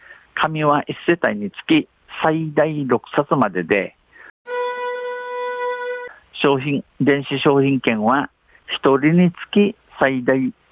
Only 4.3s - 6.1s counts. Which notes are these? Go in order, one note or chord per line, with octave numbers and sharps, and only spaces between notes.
B4
B4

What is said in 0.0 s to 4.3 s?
紙は1世帯につき 最大6冊までで、